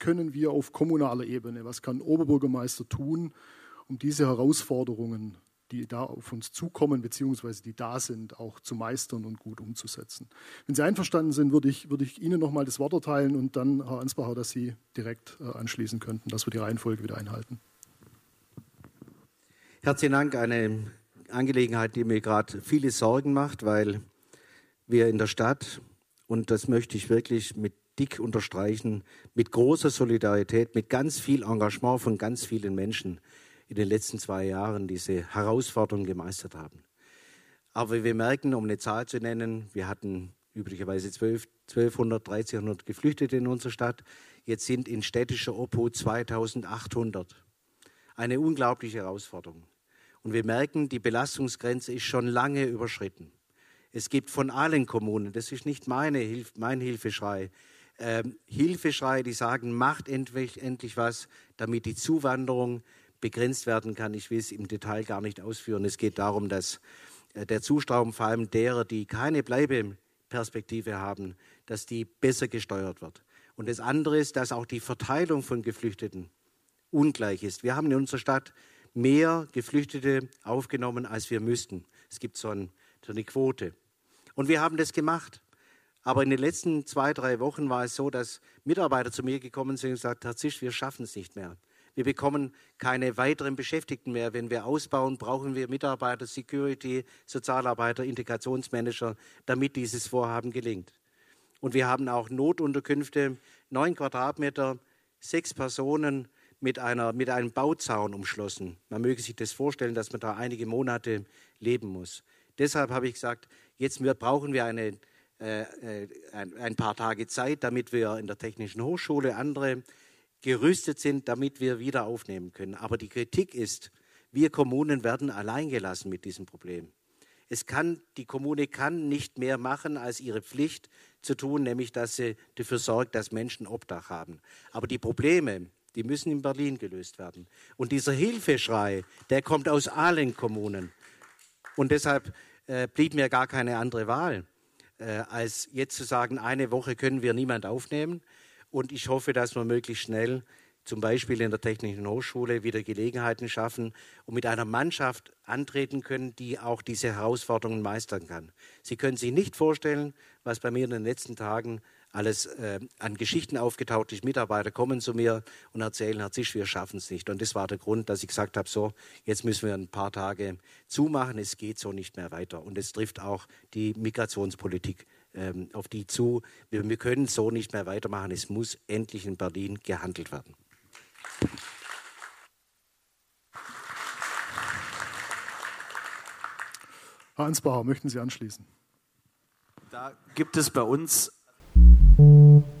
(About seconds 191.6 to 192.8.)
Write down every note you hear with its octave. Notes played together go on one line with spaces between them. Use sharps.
A#1
F#1
D3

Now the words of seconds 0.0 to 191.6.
können wir auf kommunaler Ebene, was kann Oberbürgermeister tun, um diese Herausforderungen die da auf uns zukommen, beziehungsweise die da sind, auch zu meistern und gut umzusetzen. Wenn Sie einverstanden sind, würde ich, würde ich Ihnen nochmal das Wort erteilen und dann, Herr Ansbacher, dass Sie direkt äh, anschließen könnten, dass wir die Reihenfolge wieder einhalten. Herzlichen Dank. Eine Angelegenheit, die mir gerade viele Sorgen macht, weil wir in der Stadt, und das möchte ich wirklich mit dick unterstreichen, mit großer Solidarität, mit ganz viel Engagement von ganz vielen Menschen in den letzten zwei Jahren diese Herausforderung gemeistert haben. Aber wir merken, um eine Zahl zu nennen, wir hatten üblicherweise 12, 1200, 1300 Geflüchtete in unserer Stadt. Jetzt sind in städtischer Obhut 2800. Eine unglaubliche Herausforderung. Und wir merken, die Belastungsgrenze ist schon lange überschritten. Es gibt von allen Kommunen, das ist nicht meine, mein Hilfeschrei, äh, Hilfeschrei, die sagen, macht endlich, endlich was, damit die Zuwanderung begrenzt werden kann. Ich will es im Detail gar nicht ausführen. Es geht darum, dass äh, der Zustrom vor allem derer, die keine Bleibeperspektive haben, dass die besser gesteuert wird. Und das andere ist, dass auch die Verteilung von Geflüchteten ungleich ist. Wir haben in unserer Stadt mehr Geflüchtete aufgenommen, als wir müssten. Es gibt so, ein, so eine Quote. Und wir haben das gemacht. Aber in den letzten zwei, drei Wochen war es so, dass Mitarbeiter zu mir gekommen sind und gesagt, Herr Zisch, wir schaffen es nicht mehr. Wir bekommen keine weiteren Beschäftigten mehr. Wenn wir ausbauen, brauchen wir Mitarbeiter, Security, Sozialarbeiter, Integrationsmanager, damit dieses Vorhaben gelingt. Und wir haben auch Notunterkünfte, neun Quadratmeter, sechs Personen mit, einer, mit einem Bauzaun umschlossen. Man möge sich das vorstellen, dass man da einige Monate leben muss. Deshalb habe ich gesagt, jetzt brauchen wir eine, äh, äh, ein, ein paar Tage Zeit, damit wir in der Technischen Hochschule andere gerüstet sind, damit wir wieder aufnehmen können. Aber die Kritik ist, wir Kommunen werden alleingelassen mit diesem Problem. Es kann, die Kommune kann nicht mehr machen, als ihre Pflicht zu tun, nämlich dass sie dafür sorgt, dass Menschen Obdach haben. Aber die Probleme, die müssen in Berlin gelöst werden. Und dieser Hilfeschrei, der kommt aus allen Kommunen. Und deshalb äh, blieb mir gar keine andere Wahl, äh, als jetzt zu sagen, eine Woche können wir niemand aufnehmen. Und ich hoffe, dass wir möglichst schnell zum Beispiel in der Technischen Hochschule wieder Gelegenheiten schaffen und mit einer Mannschaft antreten können, die auch diese Herausforderungen meistern kann. Sie können sich nicht vorstellen, was bei mir in den letzten Tagen alles äh, an Geschichten aufgetaucht ist. Mitarbeiter kommen zu mir und erzählen, Herr Zisch, wir schaffen es nicht. Und das war der Grund, dass ich gesagt habe, so, jetzt müssen wir ein paar Tage zumachen, es geht so nicht mehr weiter. Und es trifft auch die Migrationspolitik ähm, auf die zu. Wir, wir können so nicht mehr weitermachen. Es muss endlich in Berlin gehandelt werden. Herr Ansbauer, möchten Sie anschließen? Da gibt es bei uns